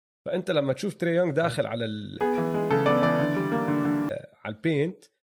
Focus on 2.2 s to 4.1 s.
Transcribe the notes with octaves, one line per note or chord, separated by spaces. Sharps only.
B3 G#4
E3
G#3
C#3 A4
B3 D5
E3 D5
D3
G3
A#3
D3
D3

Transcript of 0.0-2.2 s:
فأنت لما تشوف تري يونغ داخل على